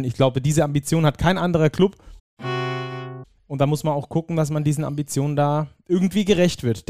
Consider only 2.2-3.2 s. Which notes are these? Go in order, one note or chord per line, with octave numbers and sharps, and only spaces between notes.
C3 F#4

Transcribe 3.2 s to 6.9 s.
Und da muss man auch gucken, dass man diesen Ambitionen da irgendwie gerecht wird.